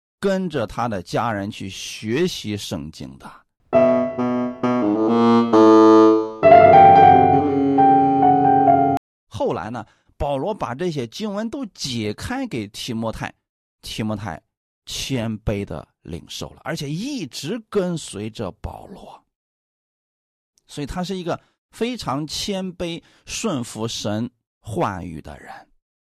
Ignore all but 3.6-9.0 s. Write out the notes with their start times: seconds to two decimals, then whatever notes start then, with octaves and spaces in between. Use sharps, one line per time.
3.73 B2 E5
4.18 B2
4.63 B2
4.82 G#2
4.95 A2
5.08 A#2
5.53 A2
6.42 G2 E5
6.51 F5
6.60 E5
6.65 F#2
6.73 G5
6.88 F#2
6.95 G5
7.02 F#5
7.10 C3
7.32 C#3
7.40 D3
7.48 C#3
7.78 G5
8.22 F#5
8.44 G5
8.67 F5